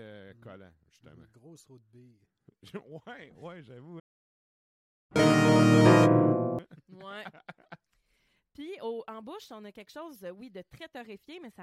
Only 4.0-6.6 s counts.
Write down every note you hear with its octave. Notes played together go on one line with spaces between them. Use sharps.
A#2 D3 D#3 G3 D#4 A#4 D#5
B2 E3 F3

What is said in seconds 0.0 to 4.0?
euh, collant, justement. Une grosse roue de bille. ouais, ouais, j'avoue.